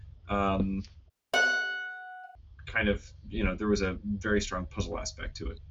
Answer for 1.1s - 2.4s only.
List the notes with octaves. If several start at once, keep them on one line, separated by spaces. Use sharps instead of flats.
F#5